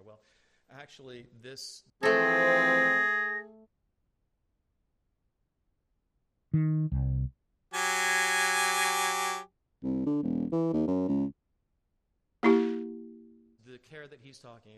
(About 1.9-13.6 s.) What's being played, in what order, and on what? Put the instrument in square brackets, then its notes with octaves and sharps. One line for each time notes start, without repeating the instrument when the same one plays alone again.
[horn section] E3 F3 C4 [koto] A3 A4 [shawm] G#4 [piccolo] A#6
[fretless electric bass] D#3
C2
[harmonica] F#3 G4 G#5
[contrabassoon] C2
D3
E1
E3
D#2
F#2
C#2
[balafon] A#3 E4 G4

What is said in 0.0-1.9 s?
Well, actually, this,